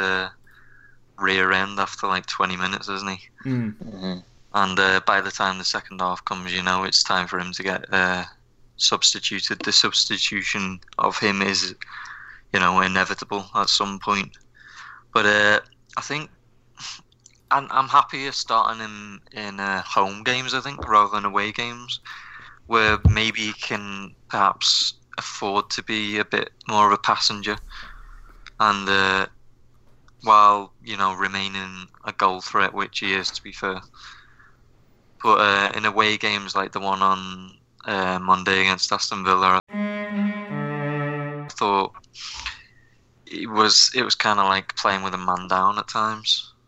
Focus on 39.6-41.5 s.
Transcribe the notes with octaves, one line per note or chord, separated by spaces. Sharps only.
G#3
G#3
D3